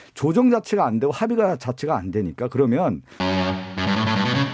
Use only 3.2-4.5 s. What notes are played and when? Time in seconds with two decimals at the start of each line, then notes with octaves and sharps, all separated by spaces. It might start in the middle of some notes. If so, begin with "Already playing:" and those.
Already playing: F#2
3.78 F#2
3.87 G2
3.96 A2
4.06 A2
4.16 G2
4.25 B2
4.35 C#3